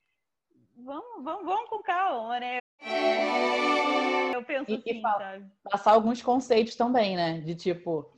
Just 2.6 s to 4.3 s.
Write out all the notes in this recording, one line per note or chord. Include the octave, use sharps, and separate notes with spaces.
A3 D4 F#4 E5 G5
B3 F#4 A4 D5 F#5
D4 F#4 A4
C4 F#4 A4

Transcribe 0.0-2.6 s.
Vamos, vamos, vamos com calma, né?